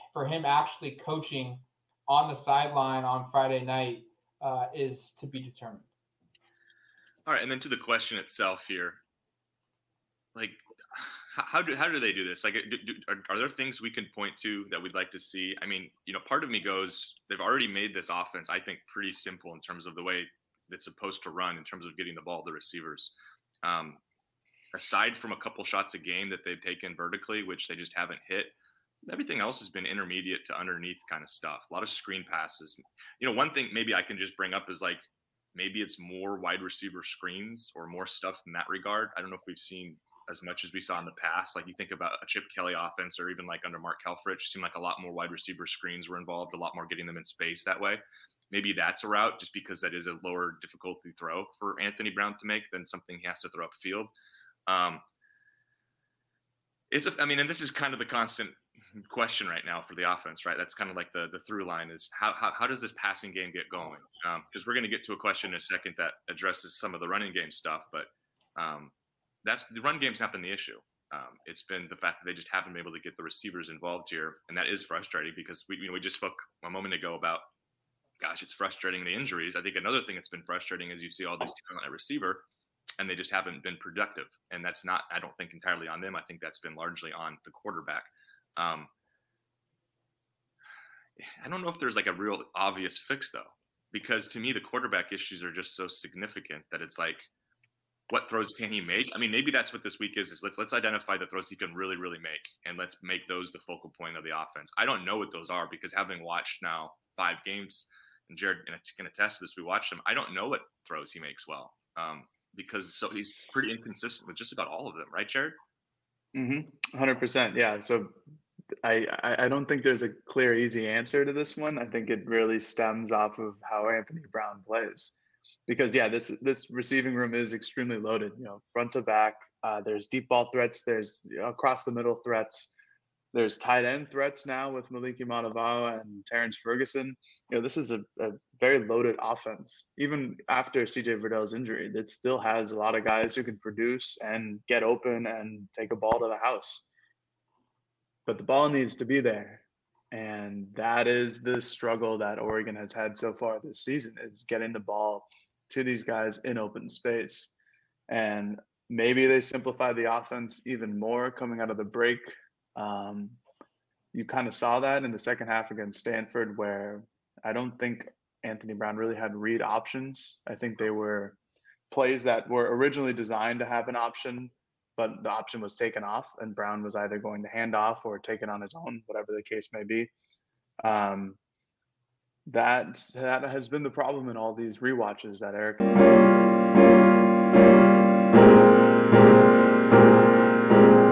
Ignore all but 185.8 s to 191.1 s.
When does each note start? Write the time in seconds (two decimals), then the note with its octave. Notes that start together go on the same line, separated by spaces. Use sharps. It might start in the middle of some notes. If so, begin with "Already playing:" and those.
Already playing: G3 A#3 C#4 F4
185.95 G3 A#3 C#4 F4
186.75 G3 A#3 C#4 F4
187.53 G3 A#3 C#4 F4
188.33 A#2 G#3 C4 G4 A#4
189.12 A#2 G#3 C4 G4 A#4
189.91 A#2 G#3 C4 G4 A#4
190.70 A#2 G#3 C4 G4 A#4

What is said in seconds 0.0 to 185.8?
for him actually coaching on the sideline on Friday night uh, is to be determined. All right, and then to the question itself here, like how do how do they do this? Like, do, do, are, are there things we can point to that we'd like to see? I mean, you know, part of me goes, they've already made this offense, I think, pretty simple in terms of the way it's supposed to run, in terms of getting the ball to the receivers. Um, aside from a couple shots a game that they've taken vertically, which they just haven't hit, everything else has been intermediate to underneath kind of stuff. A lot of screen passes. You know, one thing maybe I can just bring up is like maybe it's more wide receiver screens or more stuff in that regard. I don't know if we've seen as much as we saw in the past. Like you think about a Chip Kelly offense or even like under Mark Helfrich, seemed like a lot more wide receiver screens were involved, a lot more getting them in space that way. Maybe that's a route just because that is a lower difficulty throw for Anthony Brown to make than something he has to throw upfield. Um, it's a, I mean, and this is kind of the constant question right now for the offense, right? That's kind of like the the through line is how how, how does this passing game get going? Because um, we're going to get to a question in a second that addresses some of the running game stuff, but um, that's the run game's not been the issue. Um, it's been the fact that they just haven't been able to get the receivers involved here, and that is frustrating because we you know we just spoke a moment ago about, gosh, it's frustrating the injuries. I think another thing that's been frustrating is you see all these talent at receiver, and they just haven't been productive. And that's not, I don't think, entirely on them. I think that's been largely on the quarterback. Um, I don't know if there's like a real obvious fix though, because to me the quarterback issues are just so significant that it's like, what throws can he make? I mean, maybe that's what this week is. Is let's let's identify the throws he can really really make, and let's make those the focal point of the offense. I don't know what those are because having watched now five games, and Jared can attest to this. We watched him. I don't know what throws he makes well um, because so he's pretty inconsistent with just about all of them, right, Jared? Mm-hmm. Hundred percent. Yeah. So I, I don't think there's a clear, easy answer to this one. I think it really stems off of how Anthony Brown plays, because yeah, this this receiving room is extremely loaded. You know, front to back. Uh, there's deep ball threats. There's you know, across the middle threats. There's tight end threats now with Moliki Matavao and Terrance Ferguson. You know, this is a, a very loaded offense. Even after CJ Verdell's injury, it still has a lot of guys who can produce and get open and take a ball to the house but the ball needs to be there. And that is the struggle that Oregon has had so far this season is getting the ball to these guys in open space. And maybe they simplify the offense even more coming out of the break. Um, you kind of saw that in the second half against Stanford, where I don't think Anthony Brown really had read options. I think they were plays that were originally designed to have an option but the option was taken off, and Brown was either going to hand off or take it on his own, whatever the case may be. Um, that that has been the problem in all these re-watches that Eric